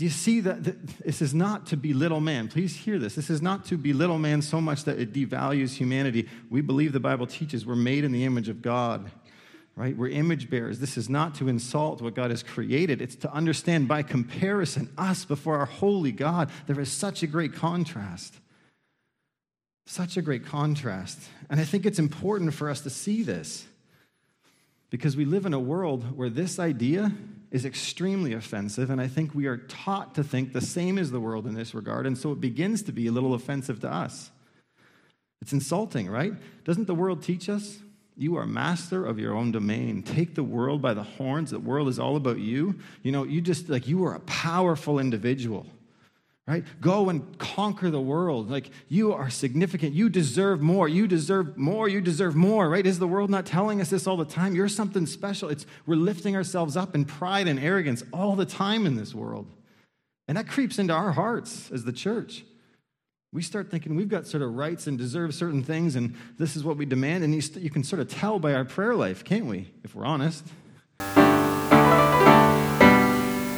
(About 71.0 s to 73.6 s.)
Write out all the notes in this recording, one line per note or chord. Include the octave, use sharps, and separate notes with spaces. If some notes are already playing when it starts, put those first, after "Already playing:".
Already playing: G2
G2 D3 A3 D4 G4
D2 D3 A3 D4 A4
B4
E5
D5
B4
G4
D2 D3 A3 D4 A4
B2 G3 B3 D4